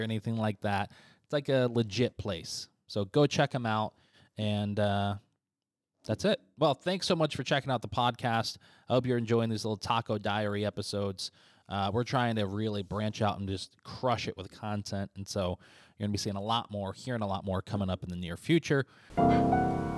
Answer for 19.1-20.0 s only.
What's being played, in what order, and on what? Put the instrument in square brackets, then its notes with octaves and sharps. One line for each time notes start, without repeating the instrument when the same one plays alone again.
[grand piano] F2 C3 E3 G3 A#3 F5
F#5